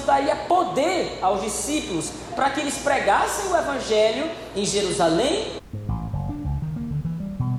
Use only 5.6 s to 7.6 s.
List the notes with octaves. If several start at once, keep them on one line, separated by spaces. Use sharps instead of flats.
G#2
A1
F#1
D4
C#2
D#3
A#3
D3
E3
G3
B2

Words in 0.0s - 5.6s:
daria poder aos discípulos para que eles pregassem o Evangelho em Jerusalém,